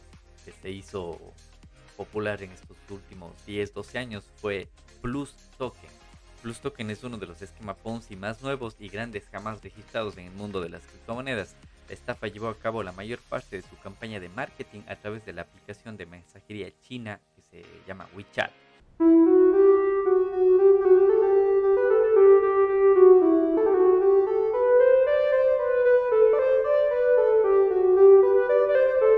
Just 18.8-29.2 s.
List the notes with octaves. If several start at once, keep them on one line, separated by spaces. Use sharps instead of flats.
E4
F#4
G4
F#4
F#4
G4
G4
F#4
G4
A4
G4
G4
B4
A4
A4
G4
G4
G4
F#4
E4
A4
G4
F#4
G4
A4
B4
C5
D5
C5
B4
B4
A4
D5
C5
D5
B4
A4
G4
F#4
G4
B4
D5
D5
C5
A4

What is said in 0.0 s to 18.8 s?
que se hizo popular en estos últimos 10, 12 años fue Plus Token. Plus Token es uno de los esquemas Ponzi más nuevos y grandes jamás registrados en el mundo de las criptomonedas. La estafa llevó a cabo la mayor parte de su campaña de marketing a través de la aplicación de mensajería china que se llama WeChat,